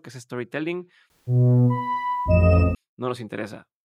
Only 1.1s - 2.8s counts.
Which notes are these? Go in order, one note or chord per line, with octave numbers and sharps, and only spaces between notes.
B2
B5
A1 F2 D#5 E7